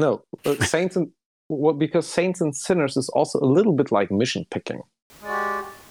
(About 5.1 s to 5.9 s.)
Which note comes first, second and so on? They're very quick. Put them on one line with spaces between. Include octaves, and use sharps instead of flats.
G#3 D5 F#4 G4